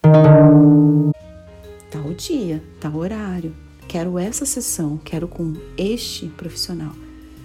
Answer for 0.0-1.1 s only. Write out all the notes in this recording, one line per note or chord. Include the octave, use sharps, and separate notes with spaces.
D#3
D#4
D3